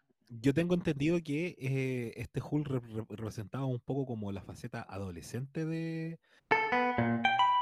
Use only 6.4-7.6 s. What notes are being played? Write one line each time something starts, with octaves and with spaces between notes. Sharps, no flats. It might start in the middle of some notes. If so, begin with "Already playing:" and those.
A4
B3
A#2
G5
B5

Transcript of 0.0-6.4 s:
yo tengo entendido que eh, este Hulk representaba un poco como la faceta adolescente de,